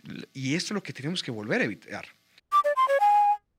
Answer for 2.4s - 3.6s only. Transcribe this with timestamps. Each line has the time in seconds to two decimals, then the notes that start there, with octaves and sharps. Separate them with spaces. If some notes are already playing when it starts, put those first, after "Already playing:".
2.52 D6
2.64 D5
2.76 C6
2.88 C#5
3.00 G#5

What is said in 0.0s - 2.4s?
y esto es lo que tenemos que volver a evitar.